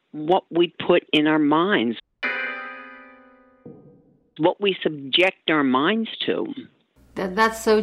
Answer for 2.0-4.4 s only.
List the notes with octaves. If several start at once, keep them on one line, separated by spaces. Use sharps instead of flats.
B3 C4 G4 G#4 B4 D5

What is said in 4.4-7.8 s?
what we subject our minds to. That, that's so